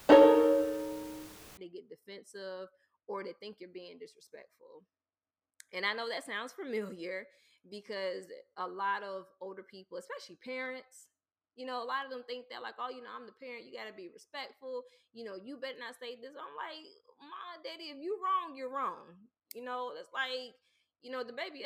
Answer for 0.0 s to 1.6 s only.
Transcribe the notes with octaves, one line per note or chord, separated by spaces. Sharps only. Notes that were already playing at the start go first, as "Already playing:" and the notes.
D4 D#4 A4 A#4 C#5